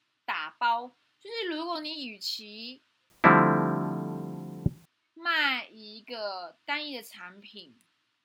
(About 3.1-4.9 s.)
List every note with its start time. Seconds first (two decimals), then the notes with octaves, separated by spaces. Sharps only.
3.24 D3 F3 G3 A3 C4 E4